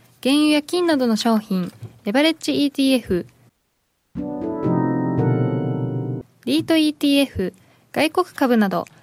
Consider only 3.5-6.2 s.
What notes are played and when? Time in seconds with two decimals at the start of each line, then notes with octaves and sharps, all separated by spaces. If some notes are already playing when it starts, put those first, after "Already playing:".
4.15 F#3 B3 D4
4.41 E4 A4
4.63 C3 F3 A3 D#4 F#4 G4
5.18 B2 D3 F#3 A4 A#4 F#5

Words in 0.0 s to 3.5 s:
原油や金などの商品、レバレッジ ETF、